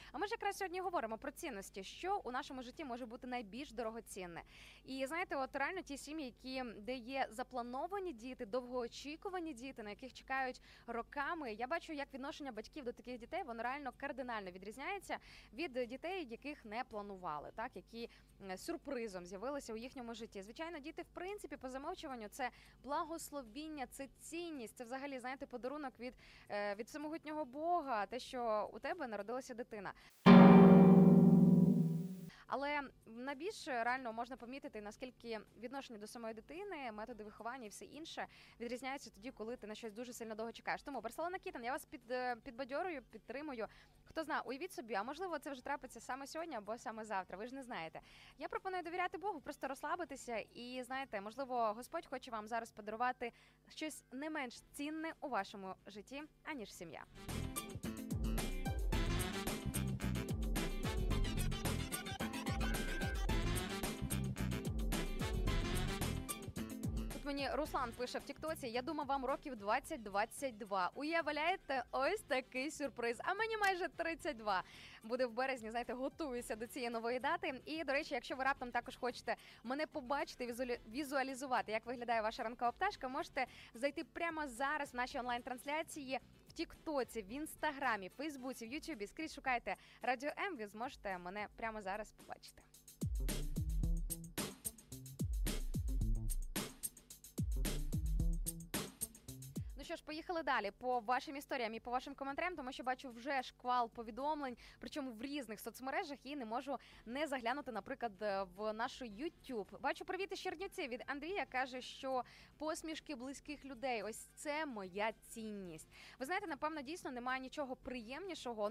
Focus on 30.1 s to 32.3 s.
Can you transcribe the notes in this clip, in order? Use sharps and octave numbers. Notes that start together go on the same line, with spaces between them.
E2 F#3 G3 A#3 G4 C6